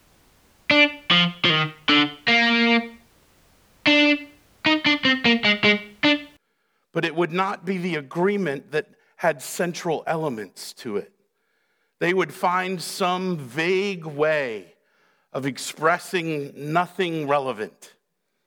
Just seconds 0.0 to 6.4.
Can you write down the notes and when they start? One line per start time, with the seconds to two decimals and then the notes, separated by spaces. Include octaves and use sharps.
0.71 D4
1.11 F3
1.45 F3
1.50 D#3
1.89 D3
2.28 A#3
3.87 D4
4.66 D#4
4.86 D4
5.05 C4
5.25 A#3
5.45 G#3
5.64 G#3
6.04 D4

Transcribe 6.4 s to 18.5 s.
but it would not be the agreement that had central elements to it. They would find some vague way of expressing nothing relevant